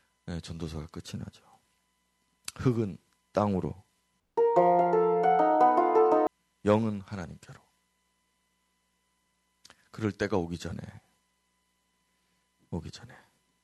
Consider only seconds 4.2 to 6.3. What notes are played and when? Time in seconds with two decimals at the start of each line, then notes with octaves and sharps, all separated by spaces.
4.37 A#4
4.56 F3
4.79 F5
4.93 A4
5.23 F#5
5.39 D#4
5.61 B3
5.77 F4
5.95 A4
6.12 D#4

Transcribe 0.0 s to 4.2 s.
네, 전도서가 끝이 나죠. 흙은 땅으로,